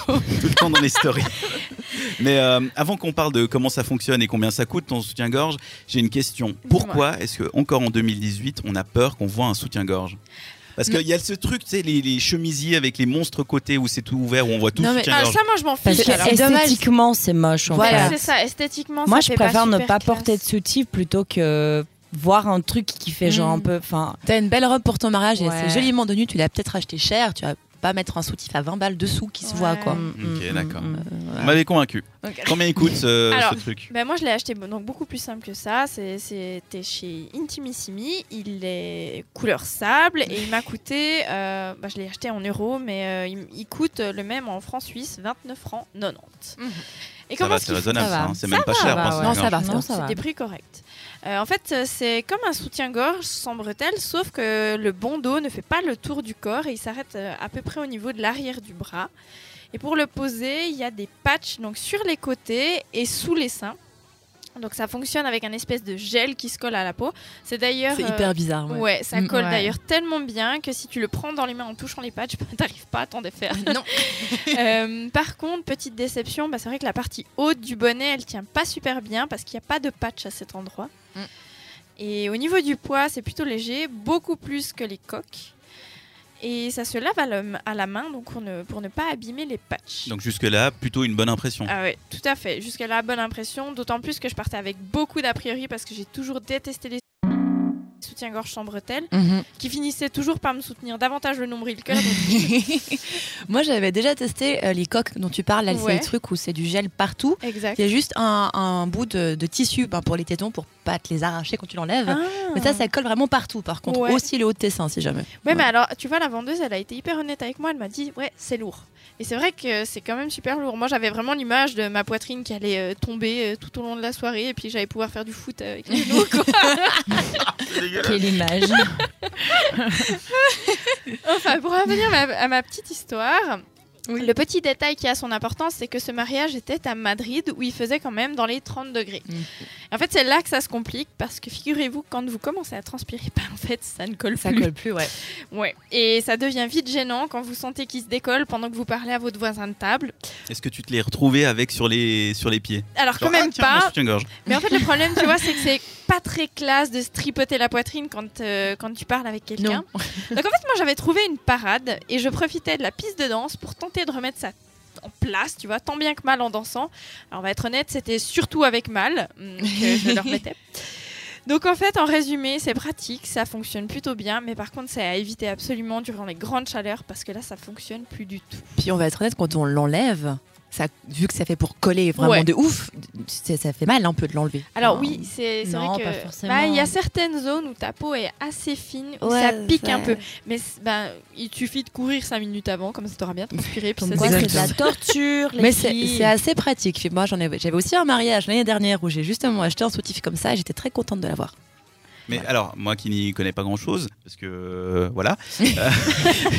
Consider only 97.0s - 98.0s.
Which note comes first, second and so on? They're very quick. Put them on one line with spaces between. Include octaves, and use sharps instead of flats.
F#3 B3 C#4